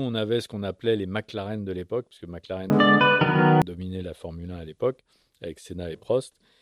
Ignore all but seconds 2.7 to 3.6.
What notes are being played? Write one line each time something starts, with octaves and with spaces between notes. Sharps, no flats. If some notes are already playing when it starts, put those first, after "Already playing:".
Already playing: D3 G#3 B3
D5
B4
D#3 F#3 B3 A#4